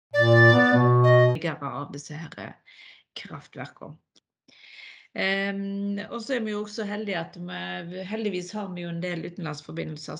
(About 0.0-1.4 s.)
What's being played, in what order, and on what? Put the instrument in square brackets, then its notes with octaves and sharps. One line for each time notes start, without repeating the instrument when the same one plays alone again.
[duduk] A#2 [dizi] D5
[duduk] B3
B2
[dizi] D#5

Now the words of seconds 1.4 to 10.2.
eiere av disse her eh, kraftverkene. Em, og så er vi jo også heldige at vi, heldigvis har vi jo en del utenlandsforbindelser